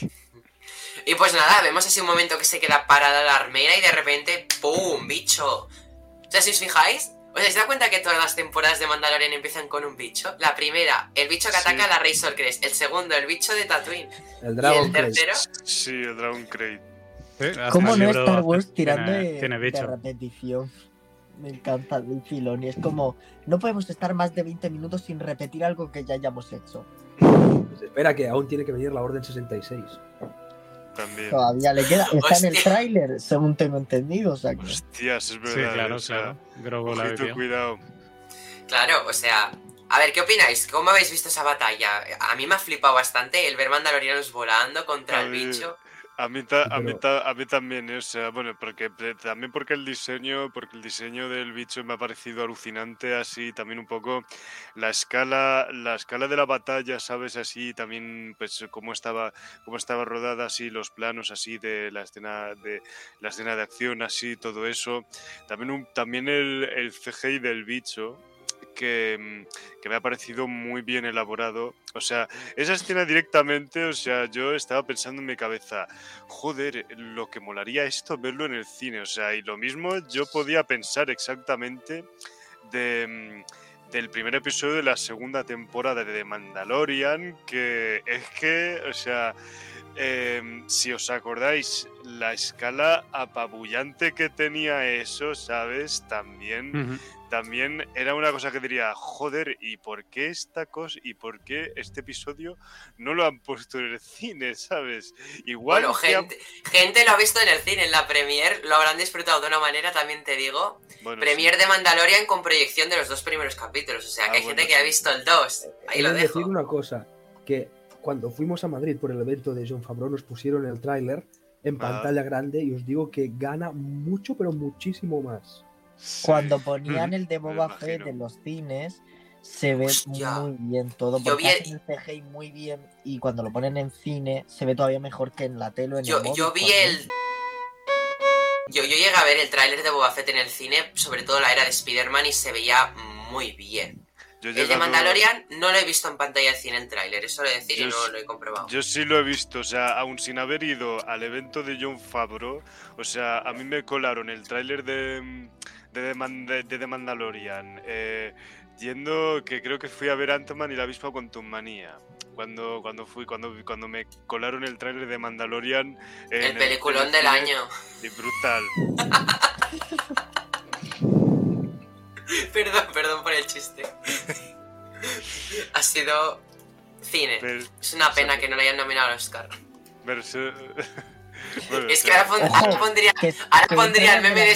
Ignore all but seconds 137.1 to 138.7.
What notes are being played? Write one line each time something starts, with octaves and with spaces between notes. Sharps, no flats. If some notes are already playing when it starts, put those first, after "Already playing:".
Already playing: B4
C#5
C#5